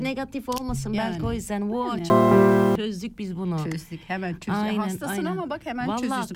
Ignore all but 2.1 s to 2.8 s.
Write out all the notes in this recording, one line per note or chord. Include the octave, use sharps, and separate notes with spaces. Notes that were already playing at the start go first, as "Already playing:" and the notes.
Already playing: A#2 G3 C5 E5
G3